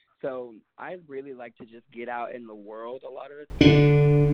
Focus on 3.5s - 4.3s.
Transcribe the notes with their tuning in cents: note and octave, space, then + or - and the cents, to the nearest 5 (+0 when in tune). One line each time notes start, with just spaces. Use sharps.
D3 -15 D4 +0